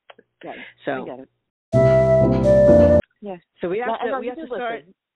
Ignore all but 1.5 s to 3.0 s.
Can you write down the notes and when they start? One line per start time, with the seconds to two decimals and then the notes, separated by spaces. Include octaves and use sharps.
1.73 C2 C3 G3 E5
2.20 C2 A#2 G3 C4 E4
2.44 D5
2.67 F2 E3 A#3 D4